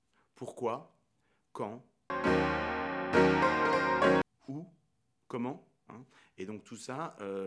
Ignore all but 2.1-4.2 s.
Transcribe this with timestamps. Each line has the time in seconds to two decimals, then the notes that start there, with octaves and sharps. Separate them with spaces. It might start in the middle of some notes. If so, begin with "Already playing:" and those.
Already playing: D#2 F#3 C#4 C5 C#5
2.24 D#2 D#3 F#3 C#4
3.13 D#2 D#3 F#3 C#4 A#4
3.42 C5
3.65 A#4
3.73 C5
4.02 D#3 F#3 C#4 C#5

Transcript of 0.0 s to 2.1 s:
pourquoi, quand,